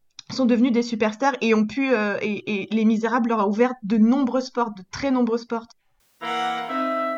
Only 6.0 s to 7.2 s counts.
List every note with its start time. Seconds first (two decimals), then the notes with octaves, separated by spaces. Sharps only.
6.21 E3 A#3 F#5 A#5
6.67 C4 D#4 E5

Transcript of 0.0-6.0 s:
sont devenus des superstars et ont pu euh, et, Les Misérables leur a ouvert de nombreuses portes, de très nombreuses portes,